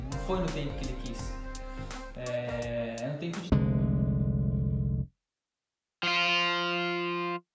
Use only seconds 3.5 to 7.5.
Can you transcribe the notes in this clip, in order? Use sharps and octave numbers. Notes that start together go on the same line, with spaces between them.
F1 C2 D3 G#3
F3 F4